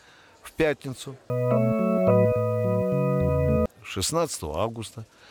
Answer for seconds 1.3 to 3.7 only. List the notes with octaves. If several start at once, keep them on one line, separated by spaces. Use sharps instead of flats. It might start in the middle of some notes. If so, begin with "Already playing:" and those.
Already playing: B2 B4 D#5
A3 C#5 E5
F#3
A2 B4 D#5
A2
F#3
C#3
E2
A3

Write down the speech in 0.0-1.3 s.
В пятницу,